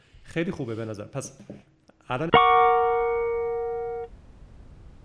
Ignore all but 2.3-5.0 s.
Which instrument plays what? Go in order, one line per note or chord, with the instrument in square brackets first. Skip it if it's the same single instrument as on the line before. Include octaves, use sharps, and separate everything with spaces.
[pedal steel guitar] A#4 F#5 C#6 D6